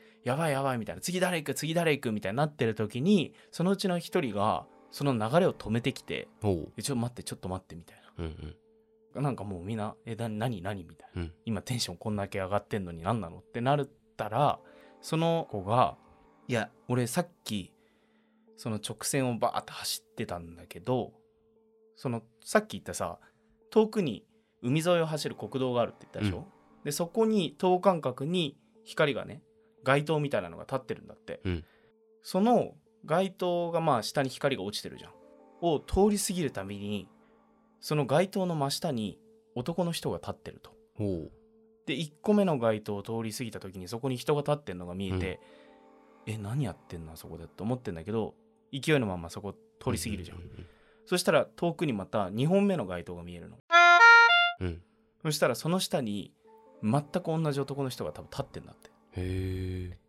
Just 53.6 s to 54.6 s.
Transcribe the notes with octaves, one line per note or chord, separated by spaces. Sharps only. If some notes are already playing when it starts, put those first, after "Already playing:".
F4
A#4
F5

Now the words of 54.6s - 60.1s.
うん。うん。そしたらその下に全く同じ男の人が多分立ってんだって。へえ。